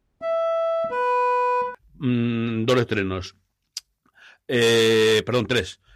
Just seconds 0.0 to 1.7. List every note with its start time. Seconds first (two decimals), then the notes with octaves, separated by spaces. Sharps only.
0.22 E5
0.91 B4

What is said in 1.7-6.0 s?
mmm, dos estrenos. Eh, perdón, tres.